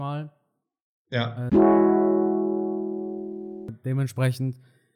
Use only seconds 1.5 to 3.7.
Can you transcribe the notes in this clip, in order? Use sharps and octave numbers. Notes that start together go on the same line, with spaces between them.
G#3 C#4 E4 F#4